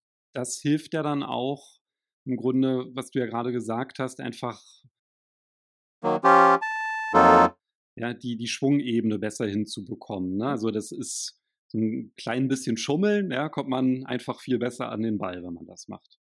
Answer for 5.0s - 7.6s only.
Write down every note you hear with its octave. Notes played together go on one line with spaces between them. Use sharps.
D#3 F#3 A#3
F3 C#4 F4 G4
A5
F2 F#3 A#3 D#4 F4 A4